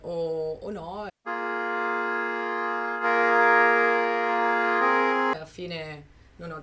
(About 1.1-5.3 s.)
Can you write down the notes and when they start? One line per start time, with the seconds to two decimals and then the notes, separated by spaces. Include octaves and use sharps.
1.26 A#3 F4 G#4
3.04 A#4
4.80 C4 G#4 A#4